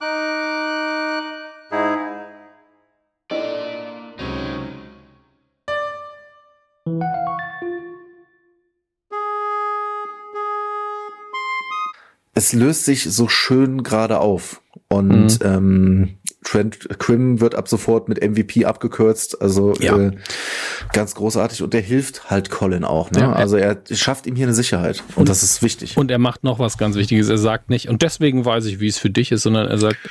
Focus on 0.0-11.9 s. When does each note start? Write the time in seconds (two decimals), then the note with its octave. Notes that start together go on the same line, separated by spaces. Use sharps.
0.01 D#4 D6 F#6
1.72 G#2 D#4 E4 G#4
3.31 A#3 D4 E4 A4 D5 D#5
4.19 C#2 C3 F#3 C4 C#4 D#4 C#5
5.68 D5
6.86 E3
7.01 F#5
7.14 F5
7.27 C#6
7.39 A6
7.62 F4
9.12 G#4
10.34 G#4
11.34 C6
11.71 D#6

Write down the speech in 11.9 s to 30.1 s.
es löst sich so schön gerade auf. Und mhm. ähm, Trent Quim wird ab sofort mit MVP abgekürzt, also ja. äh, ganz großartig und der hilft halt Colin auch. Ne? Ja, also er schafft ihm hier eine Sicherheit und, und, das ist wichtig. Und er macht noch was ganz Wichtiges. Er sagt nicht und deswegen weiß ich, wie es für dich ist, sondern er sagt,